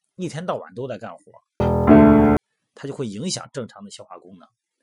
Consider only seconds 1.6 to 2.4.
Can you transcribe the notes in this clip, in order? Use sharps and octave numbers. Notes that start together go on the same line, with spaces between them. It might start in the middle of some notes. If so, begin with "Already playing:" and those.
Already playing: E1
D2 D3 A3